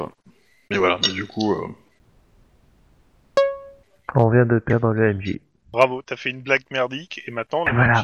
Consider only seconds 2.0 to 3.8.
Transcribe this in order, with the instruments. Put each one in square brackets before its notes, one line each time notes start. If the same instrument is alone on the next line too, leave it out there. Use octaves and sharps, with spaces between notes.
[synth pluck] C#5